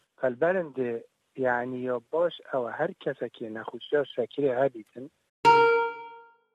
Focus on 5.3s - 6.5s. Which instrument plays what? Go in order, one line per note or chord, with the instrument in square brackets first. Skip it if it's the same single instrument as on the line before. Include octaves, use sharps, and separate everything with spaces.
[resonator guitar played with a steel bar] A#4